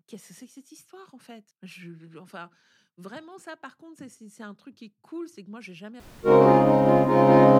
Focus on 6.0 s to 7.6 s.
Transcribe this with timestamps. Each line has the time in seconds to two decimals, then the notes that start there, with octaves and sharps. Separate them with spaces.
6.25 C#3 G#3 C4 D#4 F#4 A#4
6.38 F#4
6.45 F4 G#4
6.66 D#4
6.86 F4
7.07 C#3 G#3 C4 D#4 F4
7.28 F4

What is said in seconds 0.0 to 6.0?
Qu'est-ce que c'est que cette histoire en fait? Enfin, vraiment ça, par contre, c'est un truc qui est cool, c'est que moi j'ai jamais